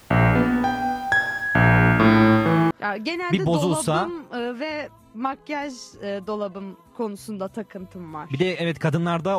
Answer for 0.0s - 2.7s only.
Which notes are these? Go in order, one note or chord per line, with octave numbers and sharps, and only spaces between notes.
A#1
B3
G5
G#6
A#1
A2
E3